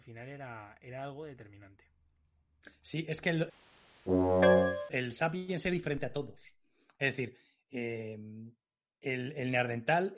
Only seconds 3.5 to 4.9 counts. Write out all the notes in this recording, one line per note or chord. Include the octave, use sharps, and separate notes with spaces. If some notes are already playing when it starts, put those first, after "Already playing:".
F#2
C5 D5 G#6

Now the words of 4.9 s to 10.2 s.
el sapiens es diferente a todos. Es decir, eh, el, el, neardental